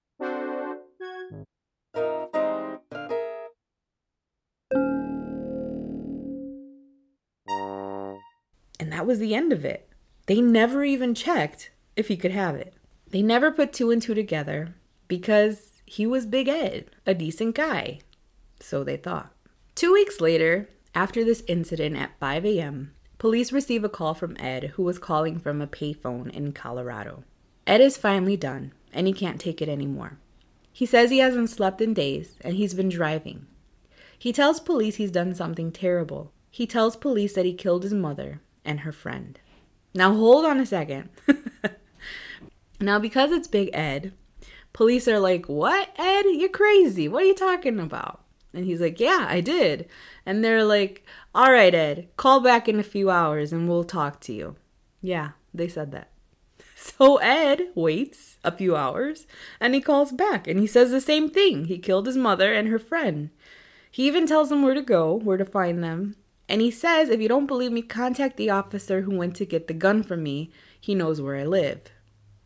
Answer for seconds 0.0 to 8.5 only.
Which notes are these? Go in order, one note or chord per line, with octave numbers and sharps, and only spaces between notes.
C4 D4 F#4 A4 C5
F#4 G#6
G#1
F2 D#4 A#4 E5 F5
E3 G3 G#3 C4 D#4 A#5
D3 F5
G#4 A#4 E5
D#1 C#4 C5
G2 A#5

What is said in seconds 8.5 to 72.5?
and that was the end of it. They never even checked if he could have it. They never put two and two together because he was Big Ed, a decent guy. So they thought. Two weeks later, after this incident at 5 a.m., police receive a call from Ed, who was calling from a payphone in Colorado. Ed is finally done, and he can't take it anymore. He says he hasn't slept in days, and he's been driving. He tells police he's done something terrible. He tells police that he killed his mother and her friend. Now, hold on a second. now, because it's Big Ed, police are like, What, Ed? You're crazy. What are you talking about? And he's like, Yeah, I did. And they're like, All right, Ed, call back in a few hours and we'll talk to you. Yeah, they said that. So Ed waits a few hours and he calls back and he says the same thing. He killed his mother and her friend. He even tells them where to go, where to find them. And he says, If you don't believe me, contact the officer who went to get the gun from me. He knows where I live.